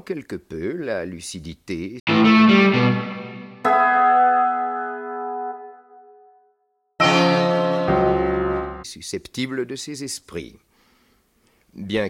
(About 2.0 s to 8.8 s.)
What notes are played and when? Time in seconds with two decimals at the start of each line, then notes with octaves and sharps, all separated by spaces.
2.09 A2 E3
2.25 A3
2.49 G3
2.74 B2
3.64 B3 G#4 E5
7.00 C#3 F3 C4 D#5 E6 D7
7.88 C#2 F#3